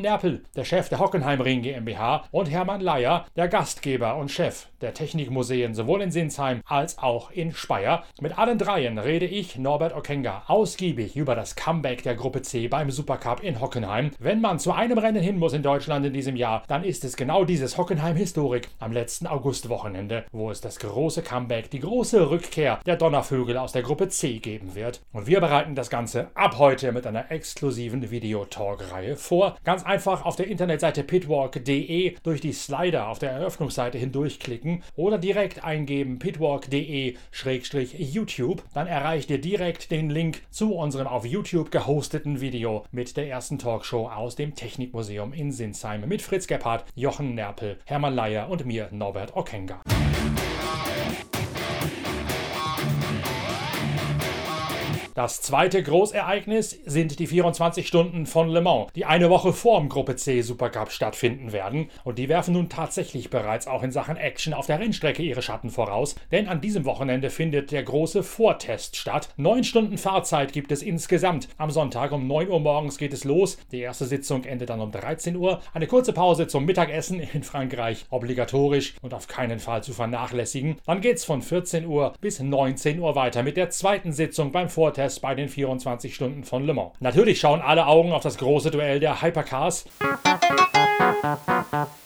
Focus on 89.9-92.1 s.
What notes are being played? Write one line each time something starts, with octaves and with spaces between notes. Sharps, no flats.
C#4 G#4
F#3 D4
F4
C#4 G#4
F#4
D3 G#4
F#3 B3 F4
D3
F#3 B3 F4
D3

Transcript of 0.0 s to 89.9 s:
Nerpel, der Chef der Hockenheimring GmbH und Hermann Leier, der Gastgeber und Chef der Technikmuseen sowohl in Sinsheim als auch in Speyer. Mit allen dreien rede ich, Norbert Okenga, ausgiebig über das Comeback der Gruppe C beim Supercup in Hockenheim. Wenn man zu einem Rennen hin muss in Deutschland in diesem Jahr, dann ist es genau dieses Hockenheim Historik am letzten Augustwochenende, wo es das große Comeback, die große Rückkehr der Donnervögel aus der Gruppe C geben wird. Und wir bereiten das Ganze ab heute mit einer exklusiven Videotalk-Reihe vor. Ganz einfach auf der Internetseite pitwalk.de durch die Slider auf der Eröffnungsseite hindurchklicken oder direkt eingeben pitwalk.de-youtube. Dann erreicht ihr direkt den Link zu unserem auf YouTube gehosteten Video mit der ersten Talkshow aus dem Technikmuseum in Sinsheim mit Fritz Gebhardt, Jochen Nerpel, Hermann Leier und mir, Norbert Okenga. Das zweite Großereignis sind die 24 Stunden von Le Mans, die eine Woche vorm Gruppe C Supercup stattfinden werden. Und die werfen nun tatsächlich bereits auch in Sachen Action auf der Rennstrecke ihre Schatten voraus, denn an diesem Wochenende findet der große Vortest statt. Neun Stunden Fahrzeit gibt es insgesamt. Am Sonntag um 9 Uhr morgens geht es los. Die erste Sitzung endet dann um 13 Uhr. Eine kurze Pause zum Mittagessen in Frankreich, obligatorisch und auf keinen Fall zu vernachlässigen. Dann geht es von 14 Uhr bis 19 Uhr weiter mit der zweiten Sitzung beim Vortest bei den 24 Stunden von Le Mans. Natürlich schauen alle Augen auf das große Duell der Hypercars.